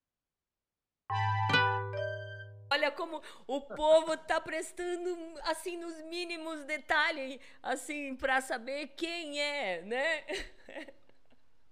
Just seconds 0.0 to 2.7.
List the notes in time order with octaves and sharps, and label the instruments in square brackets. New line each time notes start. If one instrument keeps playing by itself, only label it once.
[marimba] G#2 [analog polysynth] G5 A5 B5
[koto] G4 B4
[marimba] D5 D#5 [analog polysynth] G6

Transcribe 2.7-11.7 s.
Olha como o povo tá prestando, assim, nos mínimos detalhes, assim, para saber quem é, né?